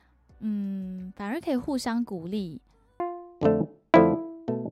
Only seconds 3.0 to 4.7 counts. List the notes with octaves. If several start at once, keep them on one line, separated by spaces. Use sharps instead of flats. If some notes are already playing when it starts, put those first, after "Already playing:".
Already playing: F4
F2 D3 F3 A3 D4
F2 D3 F3 A3 D4 E4
B2 A3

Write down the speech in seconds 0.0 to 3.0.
嗯，反而可以互相鼓励、